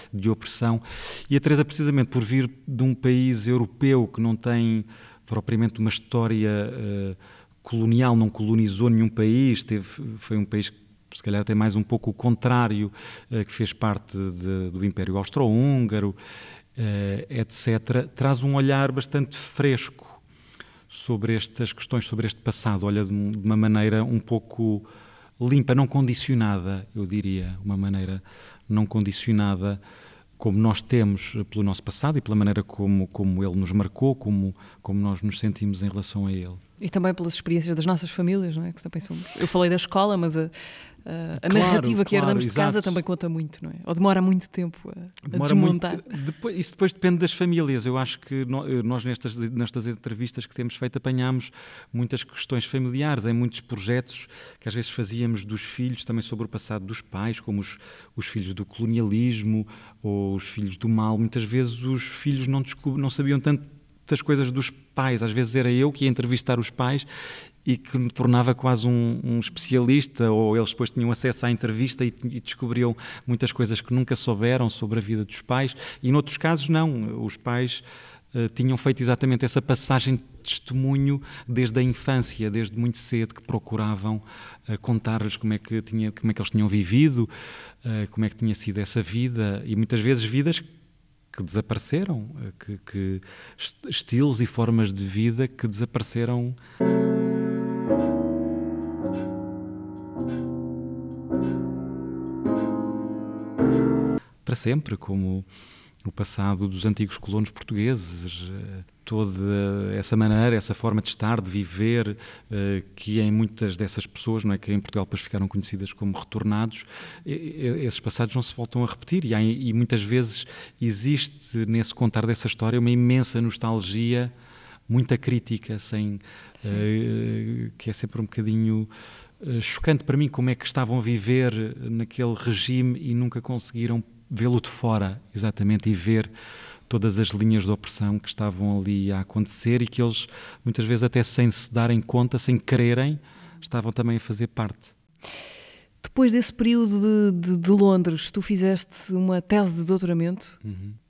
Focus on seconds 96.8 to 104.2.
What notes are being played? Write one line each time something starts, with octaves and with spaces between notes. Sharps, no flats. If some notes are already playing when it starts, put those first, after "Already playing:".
Already playing: C3 F#3 A3
E2 D#3 G#3 C#4 E4
G#2 F#3 C#4
E2 C3 E3 C4
C2 C3 F#3
A2 G#3 C4 D#4
C2 C3 D#3 A3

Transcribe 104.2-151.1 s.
para sempre, como o passado dos antigos colonos portugueses, eh, toda essa maneira, essa forma de estar, de viver, eh, que em muitas dessas pessoas, não é, que em Portugal depois ficaram conhecidas como retornados, esses passados não se voltam a repetir. E, há, e muitas vezes existe nesse contar dessa história uma imensa nostalgia, muita crítica, sem uh, que é sempre um bocadinho chocante para mim como é que estavam a viver naquele regime e nunca conseguiram vê-lo de fora, exatamente, e ver todas as linhas de opressão que estavam ali a acontecer e que eles, muitas vezes, até sem se darem conta, sem quererem, estavam também a fazer parte. Depois desse período de, de, de Londres, tu fizeste uma tese de doutoramento uhum.